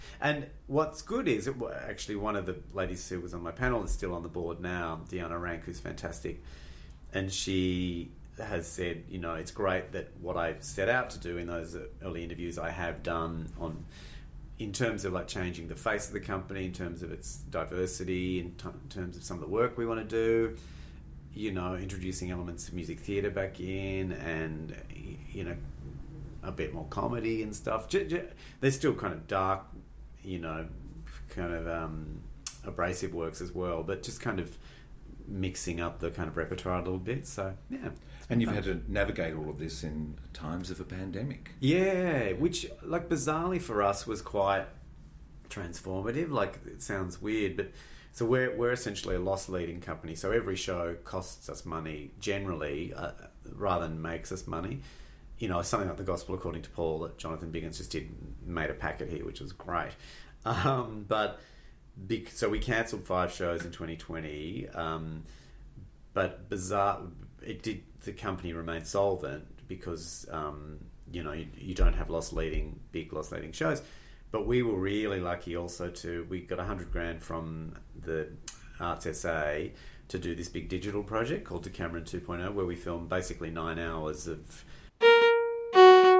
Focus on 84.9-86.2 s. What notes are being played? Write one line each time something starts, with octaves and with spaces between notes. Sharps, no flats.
A#4
F#4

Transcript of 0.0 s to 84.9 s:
And what's good is it, actually one of the ladies who was on my panel is still on the board now, Deanna Rank, who's fantastic. and she has said, you know, it's great that what I set out to do in those early interviews I have done on in terms of like changing the face of the company, in terms of its diversity, in, t- in terms of some of the work we want to do, you know, introducing elements of music theatre back in, and you know, a bit more comedy and stuff. There's still kind of dark, you know, kind of um, abrasive works as well, but just kind of mixing up the kind of repertoire a little bit. So yeah, And you've fun. had to navigate all of this in times of a pandemic. Yeah, which like bizarrely for us was quite transformative. Like it sounds weird, but so we're we're essentially a loss leading company. So every show costs us money generally, uh, rather than makes us money. You know, something like the Gospel According to Paul that Jonathan Biggins just did made a packet here, which was great. Um, but so we cancelled five shows in 2020. Um, but bizarre, it did. The company remained solvent because um, you know you, you don't have loss leading big loss leading shows. But we were really lucky also to we got a hundred grand from the Arts SA to do this big digital project called Decameron 2.0, where we filmed basically nine hours of